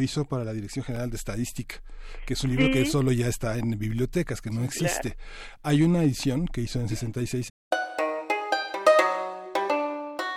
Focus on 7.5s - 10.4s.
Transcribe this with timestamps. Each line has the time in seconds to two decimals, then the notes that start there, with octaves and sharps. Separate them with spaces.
7.72 F#5
7.98 D#3
8.30 G#4
8.52 G5
8.74 G3
8.86 D#5
8.99 F#3
9.55 G3
9.70 D4
10.19 F#4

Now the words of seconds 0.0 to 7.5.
hizo para la Dirección General de Estadística, que es un libro Sí. que solo ya está en bibliotecas, que no existe. Hay una edición que hizo en 66,